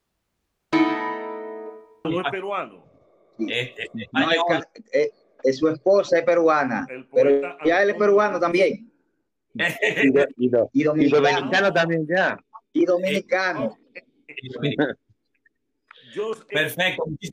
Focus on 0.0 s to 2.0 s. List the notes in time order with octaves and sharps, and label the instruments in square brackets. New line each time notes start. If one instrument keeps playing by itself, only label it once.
[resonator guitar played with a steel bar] A3 B3 D#4 E4 A4